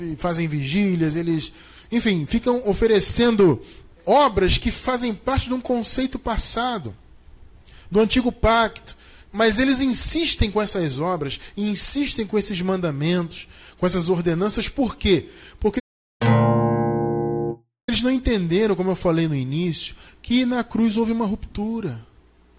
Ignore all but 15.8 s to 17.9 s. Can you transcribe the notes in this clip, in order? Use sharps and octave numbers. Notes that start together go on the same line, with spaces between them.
D2 A#2